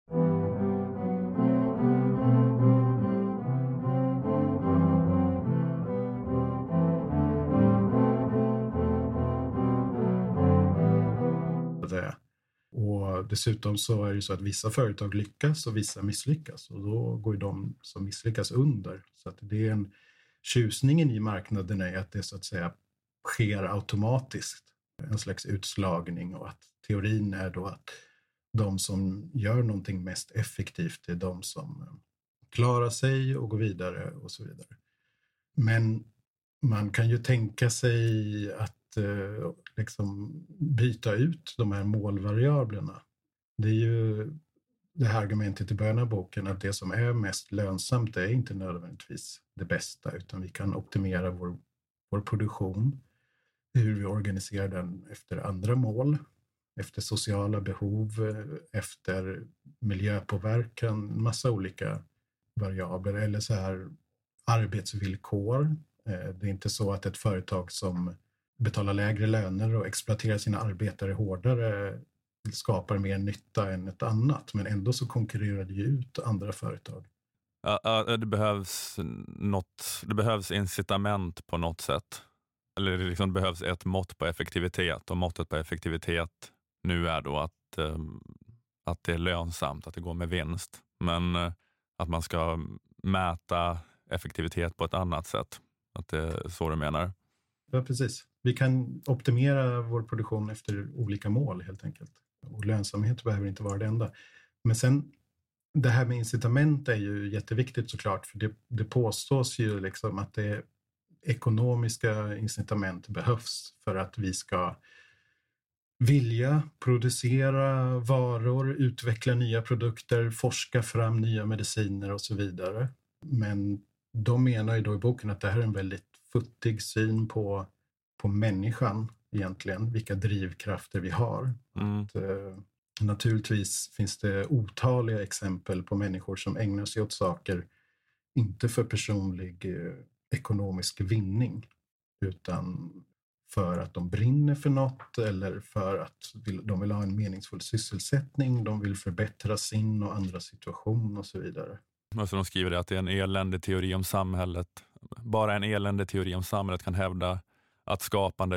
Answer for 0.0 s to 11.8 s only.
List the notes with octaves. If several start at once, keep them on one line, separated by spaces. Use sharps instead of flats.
G2 E3 G3 B3
C3 G3 B3
G2 F#3 B3
B2 F#3 A3 C4
C3 G3 B3
B2 A3 C4
B2 G3 C4
A2 G3 C4
C3 E3 B3
C3 F#3 C4
G2 D3 A3 C4
F#2 E3 G3 C4
F#2 F#3 C4
C3 E3 A3
B2 G3 B3
E2 B2 G3 C4
F#2 E3 A3 C4
E2 D3 A3
A2 G3 C4
B2 A3 C4
B2 A3 C4
E2 B2 A3 C4
E2 B2 A3 C4
B2 G3 C4
B2 F#3 A3
F#2 D3 F#3 C4
A2 E3 G3 B3
C3 E3 B3